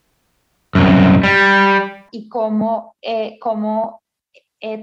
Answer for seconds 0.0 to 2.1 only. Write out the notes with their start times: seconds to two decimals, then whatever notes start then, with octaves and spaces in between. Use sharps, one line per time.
0.75 C2 F#2
1.23 G3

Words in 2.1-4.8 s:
y cómo, eh, cómo eh,